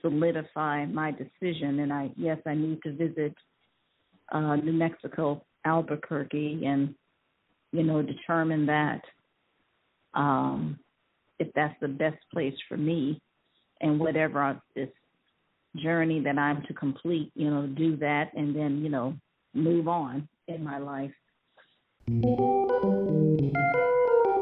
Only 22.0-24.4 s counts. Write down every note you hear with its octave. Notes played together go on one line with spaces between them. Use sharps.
A#2
B3
G4
B4
G3
D#3
C#3
F5
B4
A#4
G4